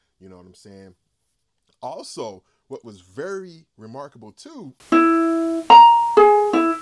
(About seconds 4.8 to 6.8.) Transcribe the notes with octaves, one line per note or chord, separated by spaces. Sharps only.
E4
A#5
G#4
E4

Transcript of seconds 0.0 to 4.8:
You know what I'm saying? Also, what was very remarkable too